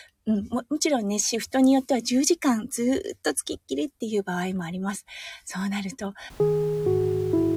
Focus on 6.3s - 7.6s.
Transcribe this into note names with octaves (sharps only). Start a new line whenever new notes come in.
D#3 G#4
G#2 F#4
E4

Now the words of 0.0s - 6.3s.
うん、も、もちろんね、シフトによっては10時間ずっとつきっきりっていう場合もあります。そうなると、